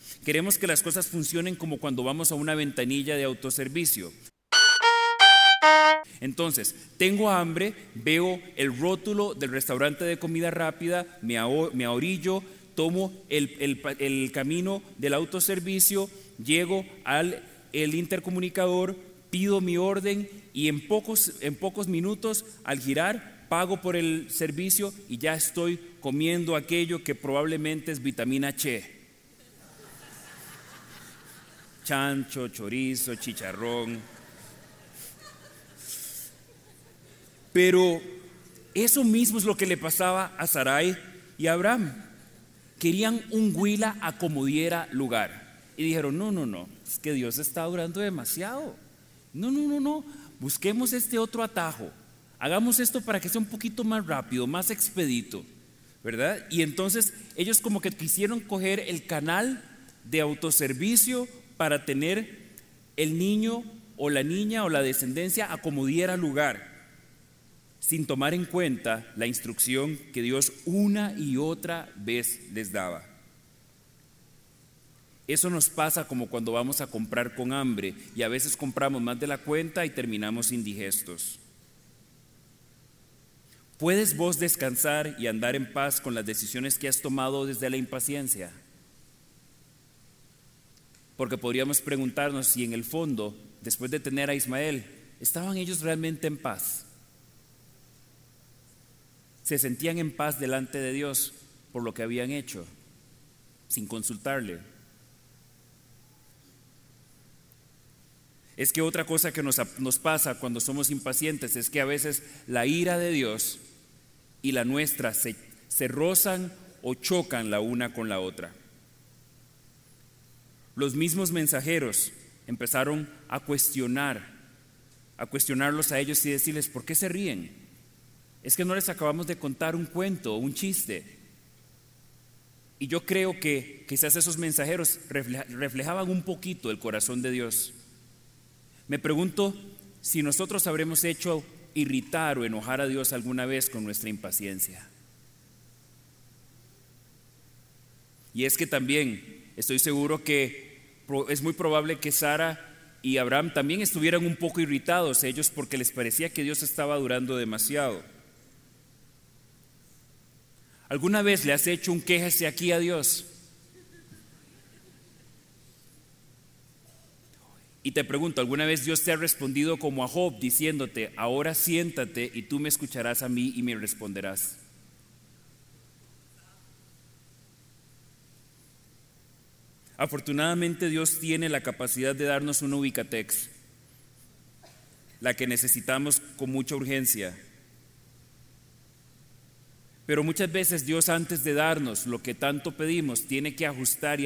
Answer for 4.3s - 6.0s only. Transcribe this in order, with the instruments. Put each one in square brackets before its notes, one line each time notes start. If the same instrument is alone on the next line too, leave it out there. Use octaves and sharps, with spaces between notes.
[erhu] F#6
A#4
G5
D#4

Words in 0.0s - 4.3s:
Queremos que las cosas funcionen como cuando vamos a una ventanilla de autoservicio.